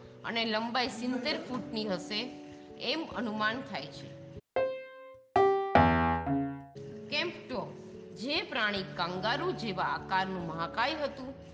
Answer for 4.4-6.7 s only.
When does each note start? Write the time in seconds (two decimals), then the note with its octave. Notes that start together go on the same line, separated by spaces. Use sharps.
4.56 C5
5.36 G4
5.75 E2
6.26 C#3